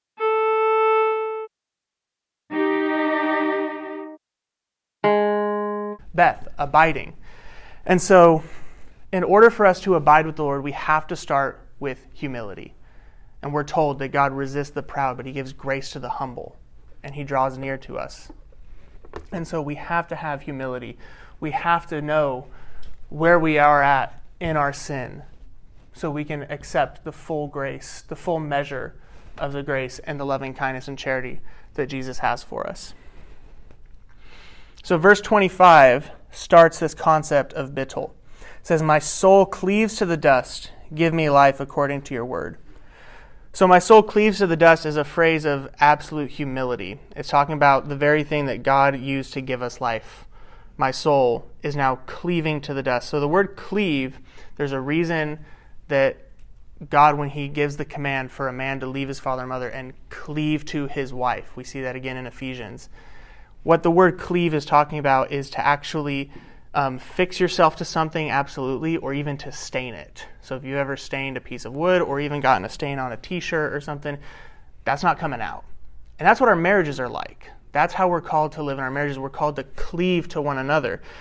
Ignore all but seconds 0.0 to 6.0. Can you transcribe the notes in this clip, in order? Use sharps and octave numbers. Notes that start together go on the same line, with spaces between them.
A4
D#4 G4
G#3